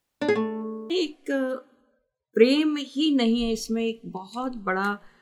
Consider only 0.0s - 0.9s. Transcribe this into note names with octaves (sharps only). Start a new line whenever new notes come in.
D4
G#4
A3